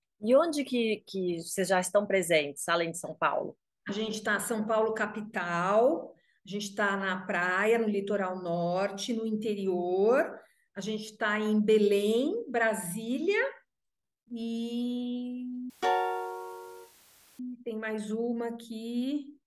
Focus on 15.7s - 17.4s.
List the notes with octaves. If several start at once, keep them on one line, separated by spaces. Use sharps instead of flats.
F#4 A#4 C#5 A5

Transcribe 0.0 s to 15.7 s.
E onde que, que vocês já estão presentes, além de São Paulo? A gente está em São Paulo capital, a gente está na praia, no litoral norte, no interior, a gente está em Belém, Brasília e